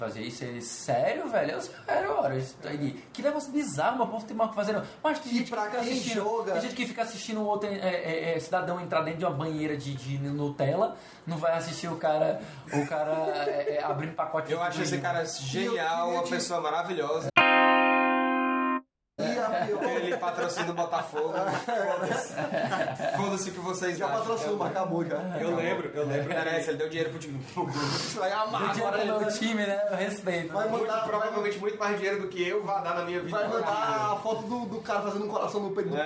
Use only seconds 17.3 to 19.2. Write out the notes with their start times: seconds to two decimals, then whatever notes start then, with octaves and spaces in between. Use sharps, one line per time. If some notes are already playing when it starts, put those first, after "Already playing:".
17.37 C4 D#4 F4